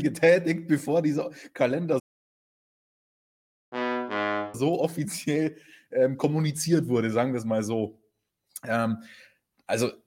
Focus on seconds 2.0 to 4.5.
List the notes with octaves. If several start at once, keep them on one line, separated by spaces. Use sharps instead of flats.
B2
G#2